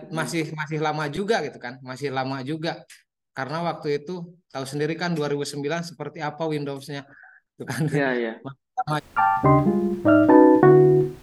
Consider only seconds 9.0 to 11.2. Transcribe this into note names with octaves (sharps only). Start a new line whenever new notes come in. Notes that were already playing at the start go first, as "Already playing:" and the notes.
G5 A5 D6 F6
D#2 C#3 D4 G4 D#5 C6
G3 G#3 F4
G#2 D#4 D5 E5 F6
C#4 D#4 F#4 B4 A5
D3 B3 E4 F#4